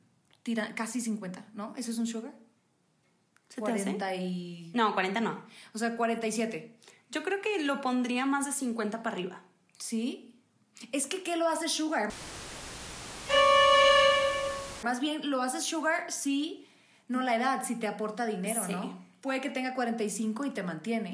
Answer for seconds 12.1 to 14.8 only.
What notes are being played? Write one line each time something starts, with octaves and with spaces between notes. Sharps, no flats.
C#5 D5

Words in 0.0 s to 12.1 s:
tira- casi 50, ¿no? ¿Eso es un sugar? ¿Se te hace? 40 y No, 40 no. o sea, 47. Yo creo que lo pondría más de 50 para arriba. ¿Sí? Es que ¿qué lo hace sugar?